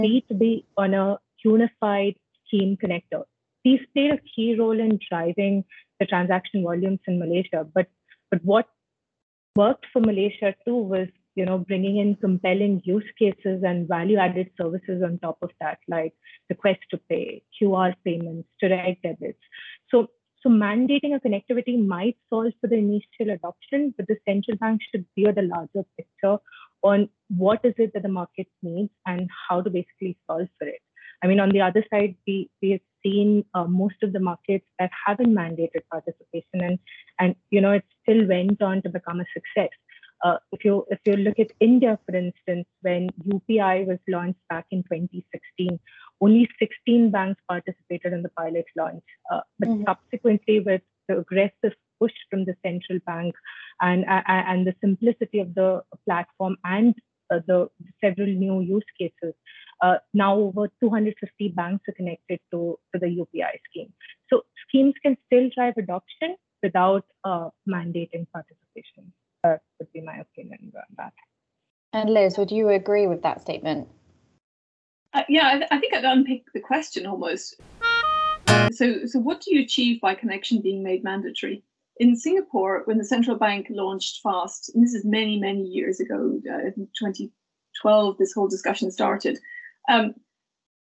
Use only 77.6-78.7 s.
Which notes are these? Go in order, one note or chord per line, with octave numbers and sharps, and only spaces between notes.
A#4
D#5
A#2 G#3 F4 F#4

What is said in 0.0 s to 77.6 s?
B to be on a unified scheme connector. These played a key role in driving the transaction volumes in Malaysia. But but what worked for Malaysia too was you know, bringing in compelling use cases and value-added services on top of that, like request to pay, QR payments, direct debits. So, so mandating a connectivity might solve for the initial adoption, but the central bank should bear the larger picture on what is it that the market needs and how to basically solve for it. I mean, on the other side, we, we have seen uh, most of the markets that haven't mandated participation and, and, you know, it still went on to become a success. Uh, if you if you look at India, for instance, when UPI was launched back in 2016, only 16 banks participated in the pilot launch. Uh, but mm-hmm. subsequently, with the aggressive push from the central bank and uh, and the simplicity of the platform and uh, the several new use cases, uh, now over 250 banks are connected to, to the UPI scheme. So schemes can still drive adoption without uh, mandating participation. That would be my opinion on that. And Liz, would you agree with that statement? Uh, yeah, I, I, think I'd unpick the question almost.